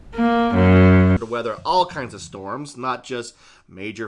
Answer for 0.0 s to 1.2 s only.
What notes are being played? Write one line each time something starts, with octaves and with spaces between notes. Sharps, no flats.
A#3
F#2